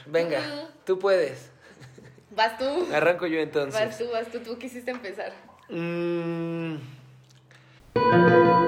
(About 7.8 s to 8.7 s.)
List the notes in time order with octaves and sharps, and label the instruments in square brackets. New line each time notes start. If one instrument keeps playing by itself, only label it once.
[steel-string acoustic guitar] B4
F3
B4
B4